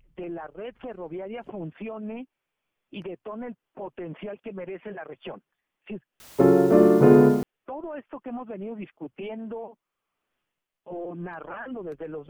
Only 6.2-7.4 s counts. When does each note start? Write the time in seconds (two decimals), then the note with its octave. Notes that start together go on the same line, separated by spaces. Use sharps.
6.38 C#3 F#3 C#4 F4 A4
6.70 F#3 A3 D4 F4
7.01 D3 G#3 B3 F4 G#4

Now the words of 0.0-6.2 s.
de la red ferroviaria funcione y detone el potencial que merece la región. Si